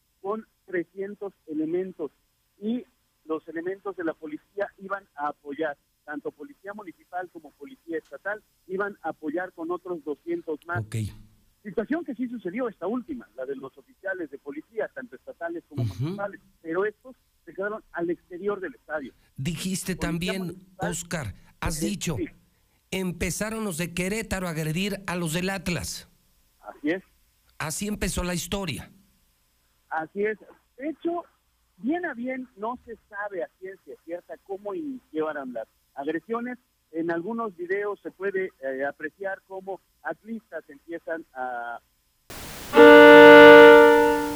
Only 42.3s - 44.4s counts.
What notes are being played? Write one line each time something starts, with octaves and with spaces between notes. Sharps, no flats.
D4 A#4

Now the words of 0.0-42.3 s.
con 300 elementos y los elementos de la policía iban a apoyar tanto policía municipal como policía estatal, iban a apoyar con otros 200 más. Situación que sí sucedió esta última, la de los oficiales de policía, tanto estatales como municipales, pero estos se quedaron al exterior del estadio. Dijiste también, Oscar, has dicho, empezaron los de Querétaro a agredir a los del Atlas. Así es. Así empezó la historia. Así es. De hecho, bien a bien no se sabe a ciencia cierta cómo iniciaron las agresiones. En algunos videos se puede eh, apreciar cómo atlistas empiezan a